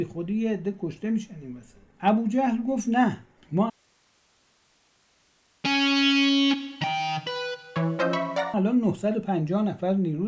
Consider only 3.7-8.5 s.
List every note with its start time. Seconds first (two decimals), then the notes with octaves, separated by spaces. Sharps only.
5.65 C#4
6.81 D#3 G5
7.27 B4
7.76 E3 C#5
7.99 F3 C#4 C5 D#5 E6 G6
8.13 E5 B5 C#6 B6
8.36 D5 F5 F#5 A#5 A#6